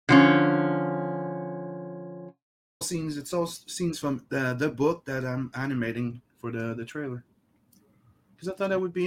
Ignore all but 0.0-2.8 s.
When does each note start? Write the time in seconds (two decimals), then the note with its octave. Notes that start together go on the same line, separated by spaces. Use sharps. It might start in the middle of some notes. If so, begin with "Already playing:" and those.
0.09 D3 F3 C#4